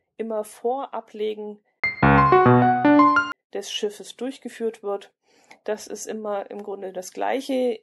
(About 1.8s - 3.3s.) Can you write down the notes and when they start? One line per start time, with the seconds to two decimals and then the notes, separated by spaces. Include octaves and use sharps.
1.84 C7
2.03 C#2
2.18 C6
2.32 F#4
2.46 B2
2.62 F#5
2.85 D4
2.99 C6
3.16 F6